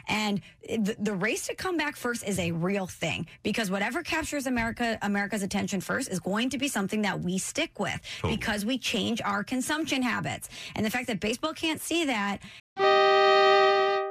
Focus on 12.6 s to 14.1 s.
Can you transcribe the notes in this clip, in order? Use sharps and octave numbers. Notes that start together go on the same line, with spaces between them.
G4 D#5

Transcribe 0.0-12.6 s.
And the, the race to come back first is a real thing because whatever captures America, America's attention first is going to be something that we stick with Totally. because we change our consumption habits. And the fact that baseball can't see that